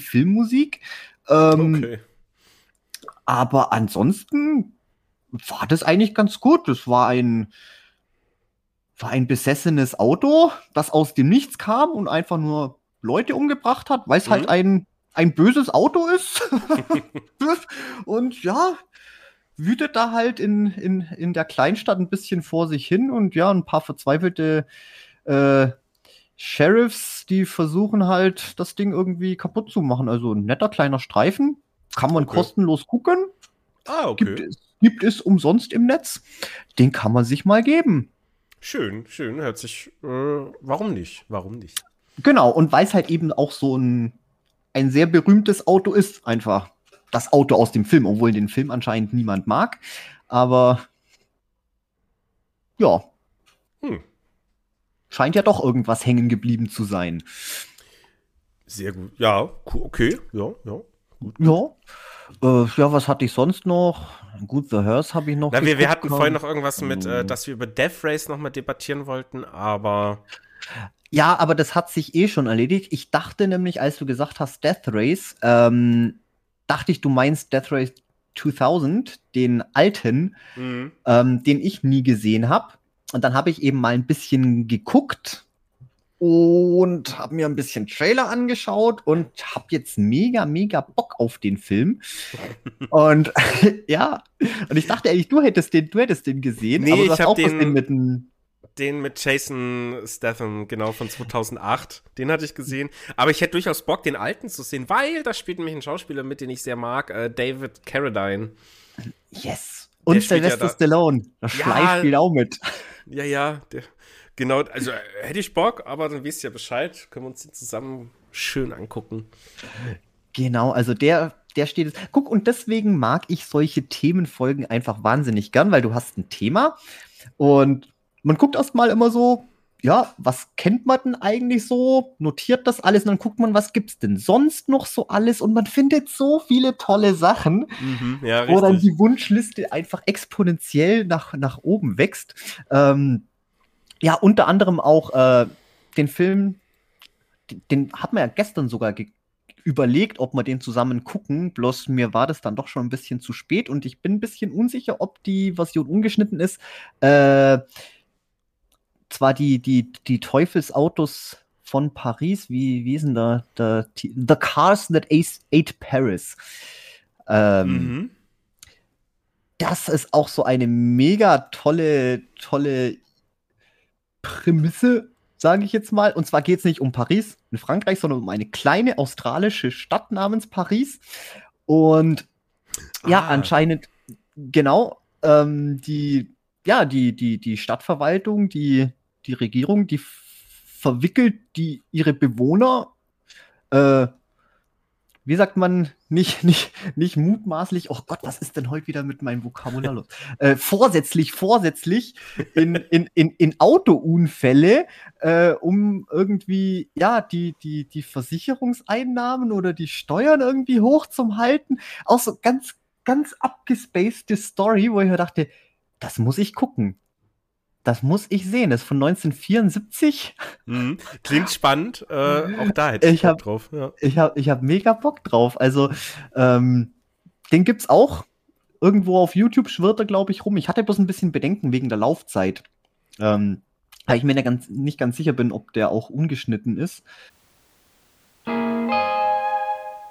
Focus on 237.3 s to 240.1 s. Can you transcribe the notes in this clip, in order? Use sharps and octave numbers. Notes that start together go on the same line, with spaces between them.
A#3 E4 G#4
C5 D#5 G#5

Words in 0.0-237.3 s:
Filmmusik. Ähm, okay. Aber ansonsten war das eigentlich ganz gut. Das war ein, war ein besessenes Auto, das aus dem Nichts kam und einfach nur Leute umgebracht hat, weil es halt mhm. halt ein, ein böses Auto ist. und ja, wütet da halt in, in, in der Kleinstadt ein bisschen vor sich hin und ja, ein paar verzweifelte äh, Sheriffs, die versuchen halt, das Ding irgendwie kaputt zu machen. Also ein netter kleiner Streifen. Kann man okay. kostenlos gucken. Ah, okay. Gibt es, gibt es umsonst im Netz. Den kann man sich mal geben. Schön, schön. Hört sich. Äh, warum nicht? Warum nicht? Genau, und weil es halt eben auch so ein, ein sehr berühmtes Auto ist, einfach. Das Auto aus dem Film, obwohl den Film anscheinend niemand mag. Aber ja. Scheint ja doch irgendwas hängen geblieben zu sein. Sehr gut. Ja, okay. Ja, ja. Gut. Ja. Äh, ja, was hatte ich sonst noch? Gut, The Hearse habe ich noch. Na, wir, wir hatten vorhin noch irgendwas mit, äh, dass wir über Death Race nochmal debattieren wollten, aber. Ja, aber das hat sich eh schon erledigt. Ich dachte nämlich, als du gesagt hast Death Race, ähm, dachte ich, du meinst Death Race 2000, den alten, mhm. ähm, den ich nie gesehen habe. Und dann habe ich eben mal ein bisschen geguckt und habe mir ein bisschen Trailer angeschaut und habe jetzt mega, mega Bock auf den Film. und ja, und ich dachte eigentlich, du hättest den, du hättest den gesehen. Nee, ich habe den, mit den mit Jason Statham, genau von 2008. Den hatte ich gesehen. Aber ich hätte durchaus Bock, den alten zu sehen, weil da spielt nämlich ein Schauspieler mit, den ich sehr mag, äh, David Carradine. Yes. Und Sylvester ja Stallone. Das ja, Schleif spielt auch mit. Ja, ja, der, genau, also äh, hätte ich Bock, aber dann wisst ihr ja Bescheid, können wir uns den zusammen schön angucken. Genau, also der, der steht. Guck, und deswegen mag ich solche Themenfolgen einfach wahnsinnig gern, weil du hast ein Thema und man guckt erstmal immer so, ja, was kennt man denn eigentlich so? Notiert das alles und dann guckt man, was gibt's denn sonst noch so alles und man findet so viele tolle Sachen, mhm, ja, wo dann die Wunschliste einfach exponentiell nach, nach oben wächst. Ähm, ja, unter anderem auch äh, den Film, den, den hat man ja gestern sogar überlegt, ob wir den zusammen gucken. Bloß mir war das dann doch schon ein bisschen zu spät und ich bin ein bisschen unsicher, ob die Version ungeschnitten ist. Äh, zwar die, die, die Teufelsautos von Paris, wie, wie ist denn da, da The Cars That Ate Paris. Ähm, mhm. Das ist auch so eine mega tolle, tolle Prämisse, sage ich jetzt mal. Und zwar geht es nicht um Paris in Frankreich, sondern um eine kleine australische Stadt namens Paris. Und ah. ja, anscheinend, genau, ähm, die, ja, die, die, die Stadtverwaltung, die die Regierung, die verwickelt die ihre Bewohner, äh, wie sagt man, nicht, nicht, nicht mutmaßlich, oh Gott, was ist denn heute wieder mit meinem Vokabular los? Äh, vorsätzlich, vorsätzlich in, in, in, in Autounfälle, äh, um irgendwie, ja, die, die, die Versicherungseinnahmen oder die Steuern irgendwie hoch zum Halten. Auch so ganz, ganz abgespacede Story, wo ich mir dachte, das muss ich gucken. Das muss ich sehen. Das ist von 1974. Mhm. Klingt spannend. Äh, auch da hätte ich, ich hab, drauf. Ja. Ich habe ich hab mega Bock drauf. Also, ähm, den gibt's auch. Irgendwo auf YouTube schwirrt er, glaube ich, rum. Ich hatte bloß ein bisschen Bedenken wegen der Laufzeit. Ähm, weil ich mir ganz, nicht ganz sicher bin, ob der auch ungeschnitten ist.